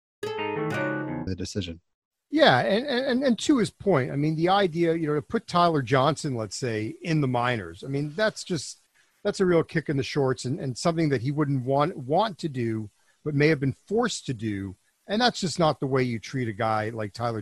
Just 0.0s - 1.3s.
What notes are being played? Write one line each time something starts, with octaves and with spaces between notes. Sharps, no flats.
G#4 A4
G#2 D#5 A#5
D#3 E3 A3
C#3 F3 G#3 D#4 F#4 D5
E2